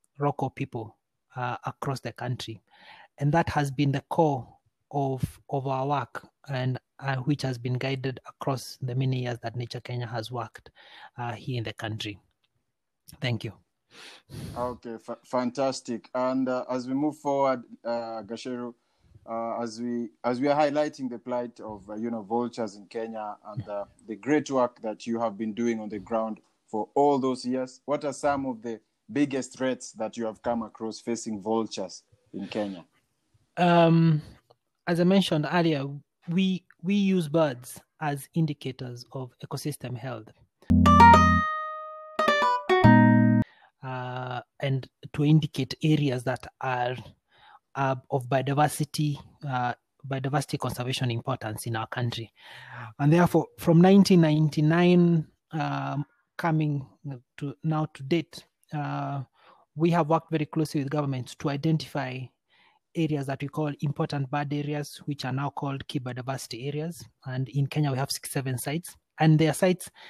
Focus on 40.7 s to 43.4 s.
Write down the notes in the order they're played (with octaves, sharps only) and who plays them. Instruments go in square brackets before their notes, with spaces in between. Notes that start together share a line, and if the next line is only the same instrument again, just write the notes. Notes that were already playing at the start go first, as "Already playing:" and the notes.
Already playing: [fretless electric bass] F2 F3 G#3 B3
[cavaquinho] D5
A#4
D#5
D#5
D5
B4
F#4
[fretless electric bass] A#2 G#3 B3 [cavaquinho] D#4